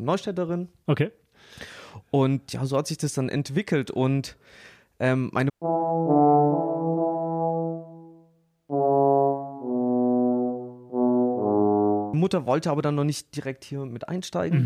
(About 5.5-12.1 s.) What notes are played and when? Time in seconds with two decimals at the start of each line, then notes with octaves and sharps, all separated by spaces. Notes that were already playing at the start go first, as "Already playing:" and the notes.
5.62 E3
6.07 D3
6.51 E3
6.95 E3
8.71 C#3
9.60 B2
10.92 B2
11.36 G#2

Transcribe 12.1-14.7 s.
Mutter wollte aber dann noch nicht direkt hier mit einsteigen.